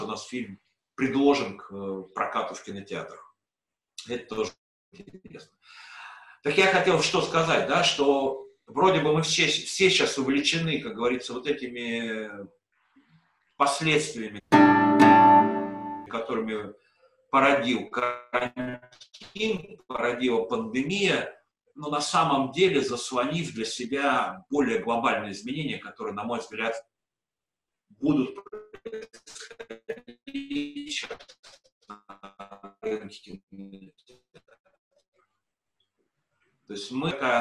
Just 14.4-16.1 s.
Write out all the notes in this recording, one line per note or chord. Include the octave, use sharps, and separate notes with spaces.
A2 G3 D4
A2 G3 D4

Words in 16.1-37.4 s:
которыми породил карантин, породила пандемия, но на самом деле заслонив для себя более глобальные изменения, которые, на мой взгляд, будут происходить рынке то есть мы, такая